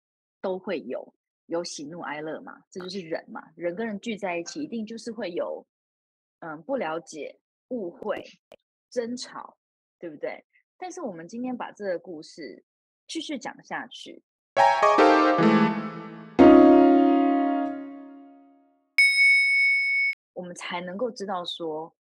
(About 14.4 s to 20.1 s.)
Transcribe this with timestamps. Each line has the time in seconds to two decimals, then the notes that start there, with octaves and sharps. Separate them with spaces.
14.57 C#5 E5 G5 G#5 A#5
14.82 G#4 D#5 G#5 C#6 D6
14.98 D#4 G4 A4 A#4 C5 F5
15.38 E3 G#3 A3
16.39 C#4 D#4 F4 F5
18.98 C#7